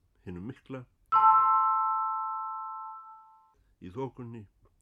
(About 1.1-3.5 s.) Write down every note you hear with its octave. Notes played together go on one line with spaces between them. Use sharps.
A5 C6 E6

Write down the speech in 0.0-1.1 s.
hinnum mikla,